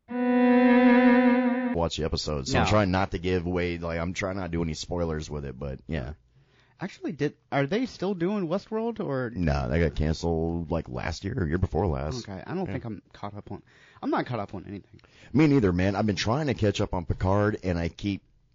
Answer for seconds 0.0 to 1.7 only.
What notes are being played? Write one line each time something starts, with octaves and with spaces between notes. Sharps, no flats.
B3 C4